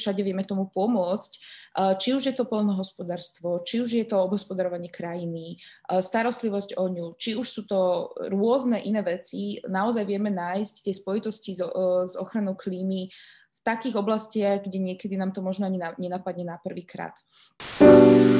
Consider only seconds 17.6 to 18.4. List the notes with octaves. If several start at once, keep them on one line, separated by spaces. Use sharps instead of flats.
B2 G3 D4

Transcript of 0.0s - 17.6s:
všade vieme tomu pomôcť. Či už je to polnohospodárstvo, či už je to obhospodarovanie krajiny, starostlivosť o ňu, či už sú to rôzne iné veci, naozaj vieme nájsť tie spojitosti s, s ochranou klímy v takých oblastiach, kde niekedy nám to možno ani nenapadne na prvýkrát.